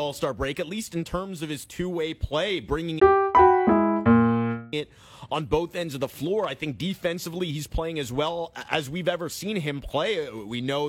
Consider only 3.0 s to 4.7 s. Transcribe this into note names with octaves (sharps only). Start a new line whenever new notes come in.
G4
F#4 G5 B5
G#3 E4
A#2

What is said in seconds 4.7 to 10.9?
it on both ends of the floor. I think defensively, he's playing as well as we've ever seen him play. We know